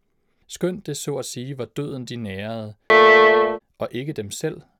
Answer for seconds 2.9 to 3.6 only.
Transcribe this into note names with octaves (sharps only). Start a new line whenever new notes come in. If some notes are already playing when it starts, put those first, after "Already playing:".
Already playing: A#2 A3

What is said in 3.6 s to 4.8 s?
og ikke dem selv,